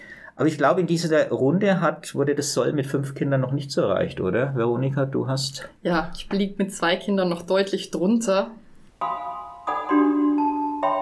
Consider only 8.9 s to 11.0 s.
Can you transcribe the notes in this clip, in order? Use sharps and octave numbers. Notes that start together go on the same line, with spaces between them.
F5 G#5 B5 C6 D#6
A4 D5 F#5 G#5 B5 D#6
D4 F#4 G4 D5 C6
A5
C#5 E5 G5 B5 C6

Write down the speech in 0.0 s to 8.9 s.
Aber ich glaube, in dieser Runde hat, wurde das Soll mit fünf Kindern noch nicht so erreicht, oder? Veronika, du hast. Ja, ich liege mit zwei Kindern noch deutlich drunter.